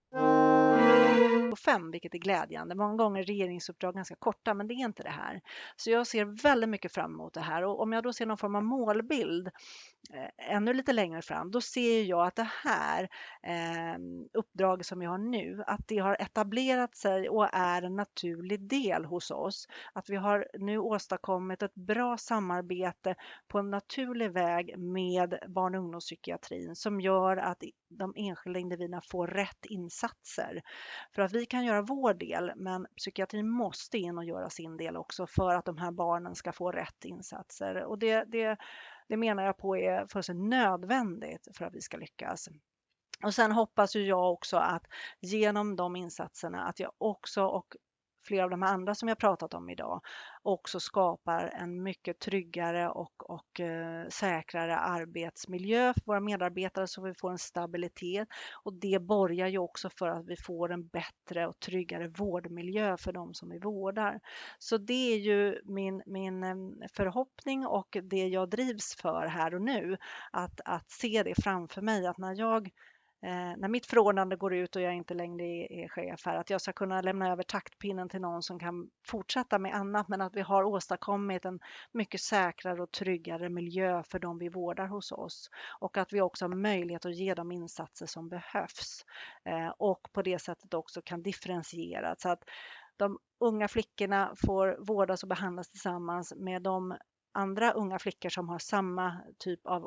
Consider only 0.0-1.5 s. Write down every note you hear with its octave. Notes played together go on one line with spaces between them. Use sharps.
D#3 C4 C5
A#3 B4